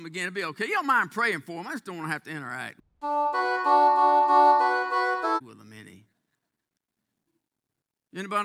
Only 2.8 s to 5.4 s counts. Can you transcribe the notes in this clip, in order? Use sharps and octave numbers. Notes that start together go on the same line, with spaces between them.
D4
F#4 B4
D4 F#4
D4 F#4
D4 F#4
F#4 B4
F#4 B4
E4 A4